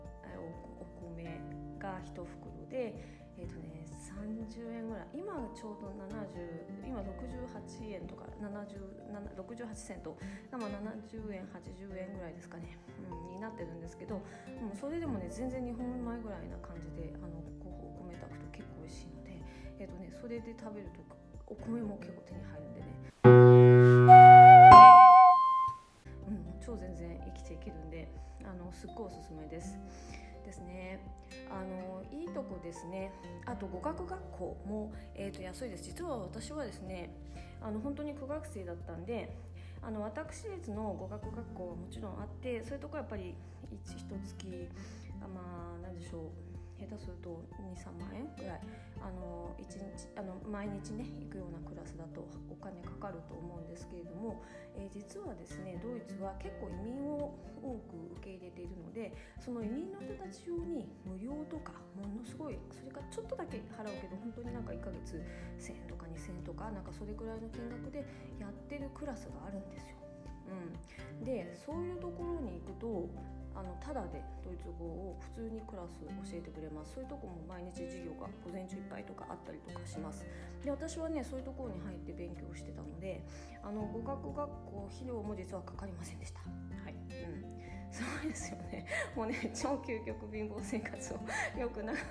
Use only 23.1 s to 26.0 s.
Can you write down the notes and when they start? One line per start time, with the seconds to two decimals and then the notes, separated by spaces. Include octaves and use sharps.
23.24 B2
24.08 F#5
24.72 C6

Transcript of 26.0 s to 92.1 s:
うん、超全然生きていけるんであのすっごいおすすめです。ですね。あのいいとこですね。あと語学学校も、えーと、安いです。実は私はですねあの本当に苦学生だったんであの私立の語学学校はもちろんあってそういうとこやっぱり一月あまあ何でしょう。下手すると 23万円ぐらい あの1日あの毎日ね行くようなクラスだとお金かかると思うんですけれども、えー、実はですねドイツは結構移民を多く受け入れているのでその移民の人たち用に無料とかものすごいそれからちょっとだけ払うけど本当になんか1ヶ月 1,000円とか2,000円とかなんかそれくらいの金額で やってるクラスがあるんですよ。うん、でそういうところに行くとあのただでドイツ語を普通にクラス教えてくれます。そういうとこも毎日授業が午前中いっぱいとかあったりとかします。で私はねそういうところに入って勉強してたのであの語学学校費用も実はかかりませんでした。はい、いですよね。もうね超究極貧乏生活をよく流